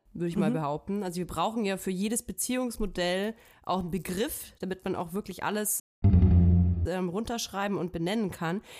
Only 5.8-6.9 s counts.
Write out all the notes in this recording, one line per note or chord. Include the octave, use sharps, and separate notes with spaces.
G2
F2
F#2
F2